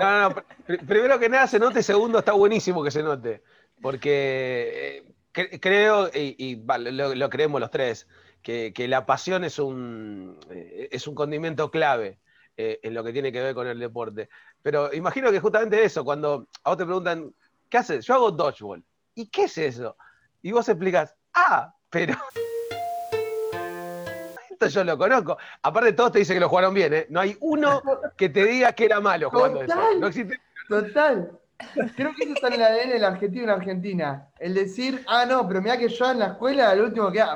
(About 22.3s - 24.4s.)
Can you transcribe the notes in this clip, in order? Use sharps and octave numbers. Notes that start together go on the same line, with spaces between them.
A#4
F5
A4
F3
E4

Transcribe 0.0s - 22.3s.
No, no, primero que nada se note, segundo está buenísimo que se note. Porque eh, creo, y, y vale, lo, lo, creemos los tres, que, que la pasión es un, eh, es un condimento clave eh, en lo que tiene que ver con el deporte. Pero imagino que justamente eso, cuando a vos te preguntan, ¿qué haces? Yo hago dodgeball. ¿Y qué es eso? Y vos explicas, ah, pero